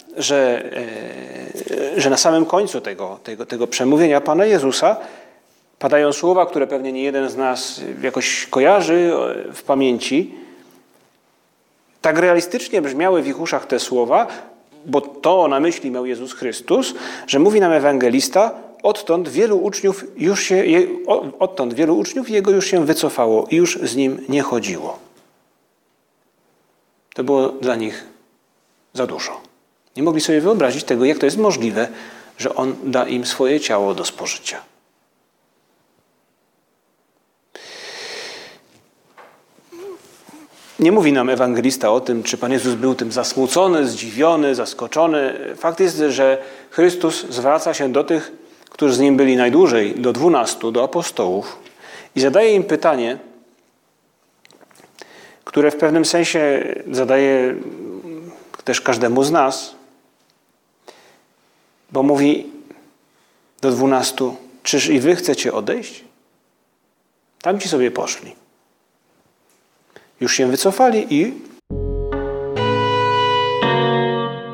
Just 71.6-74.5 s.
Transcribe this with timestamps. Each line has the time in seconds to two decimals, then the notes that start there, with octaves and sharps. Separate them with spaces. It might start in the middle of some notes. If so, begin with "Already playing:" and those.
71.71 F1 C#3
72.12 C#4
72.56 A2 B4
73.63 C#3 F#3 A#3